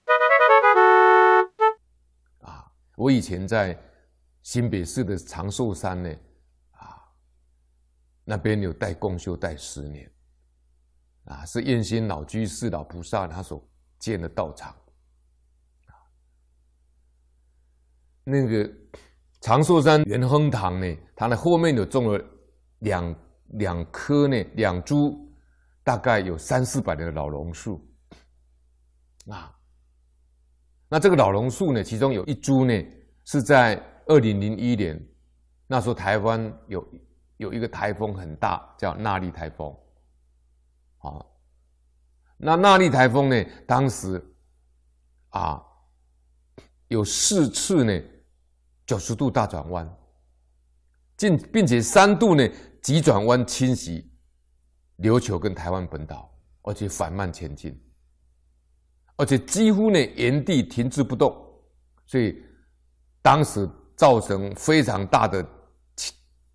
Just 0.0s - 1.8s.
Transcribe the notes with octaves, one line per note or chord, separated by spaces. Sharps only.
B4 D#5
B4 D#5
C#5 E5
B4 D#5
A4 C#5
G#4 B4
F#4 A4
A4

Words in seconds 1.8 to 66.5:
啊，我以前在新北市的长寿山呢，啊，那边有带共修带十年，啊，是燕仙老居士老菩萨他所建的道场，啊，那个长寿山元亨堂呢，它的后面有种了两两棵呢，两株。大概有三四百年的老榕树，啊，那这个老榕树呢，其中有一株呢，是在二零零一年，那时候台湾有有一个台风很大，叫纳莉台风，啊，那纳莉台风呢，当时啊，有四次呢九十度大转弯，并并且三度呢急转弯侵袭。琉球跟台湾本岛，而且缓慢前进，而且几乎呢原地停滞不动，所以当时造成非常大的